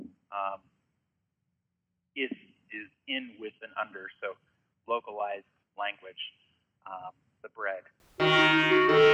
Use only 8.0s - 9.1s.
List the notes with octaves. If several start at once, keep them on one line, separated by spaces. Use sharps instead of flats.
D#3 F#4
D#4
D#4
F#4
D#3 A4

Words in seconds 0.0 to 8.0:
um, is is in, with, and under. So localized language, um, the bread